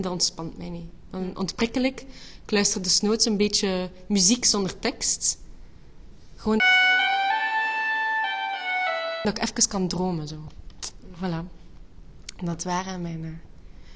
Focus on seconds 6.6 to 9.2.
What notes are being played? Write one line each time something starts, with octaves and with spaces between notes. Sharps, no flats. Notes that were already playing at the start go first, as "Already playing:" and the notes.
Already playing: F#5
G5
A5
G5
F#5
E5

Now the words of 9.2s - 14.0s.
dat ik even kan dromen, zo. Voilà. En dat waren mijn, uh,